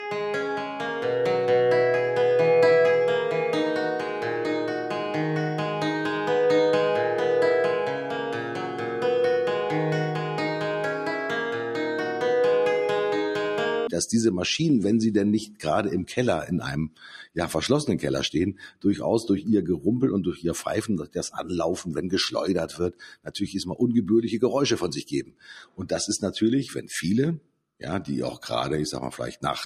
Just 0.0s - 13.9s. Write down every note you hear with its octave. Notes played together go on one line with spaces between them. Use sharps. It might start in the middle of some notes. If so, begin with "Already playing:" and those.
Already playing: G#4
G#3
C#4
G#3
A#3
B2
F#3
B2
E4
G#4
B3
E3
E4
G#4
A#3
E3
D#4
F#4
G#3
A#2
D#4
F#4
G#3
D#3
F#4
G#3
D#4
G#3
B3
D#4
G#3
A#2
B3
E4
G#3
C#3
A#3
A#2
F#3
A#2
B3
F#4
G#3
D#3
F#4
G#3
D#4
G#3
C#4
E4
A#3
A#2
D#4
F#4
B3
G#3
G#4
G#3
D#4
G#3
A#3